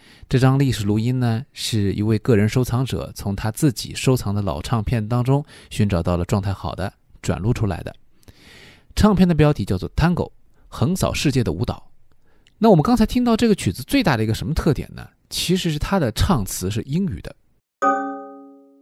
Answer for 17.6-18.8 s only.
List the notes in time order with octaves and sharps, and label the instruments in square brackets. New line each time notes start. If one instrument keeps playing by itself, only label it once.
[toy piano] C#4 G#4 C#5 D#6